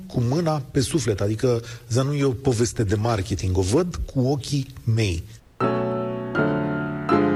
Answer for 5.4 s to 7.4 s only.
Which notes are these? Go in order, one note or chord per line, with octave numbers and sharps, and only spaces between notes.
B2 F#3 A3 C#4 E6
F2 D3 F#3 A3 F6
G2 D3 F3 G#3 E6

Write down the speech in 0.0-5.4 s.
cu mâna pe suflet, adică să nu e o poveste de marketing, o văd cu ochii mei.